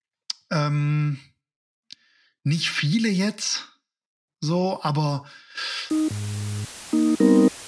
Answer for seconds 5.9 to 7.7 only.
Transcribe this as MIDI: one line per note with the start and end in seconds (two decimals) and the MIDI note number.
5.91 6.08 63
6.11 6.64 44
6.93 7.15 58
6.93 7.15 63
7.20 7.48 55
7.20 7.48 59
7.20 7.48 60
7.20 7.48 63
7.20 7.48 70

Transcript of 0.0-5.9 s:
ähm, nicht viele jetzt so, aber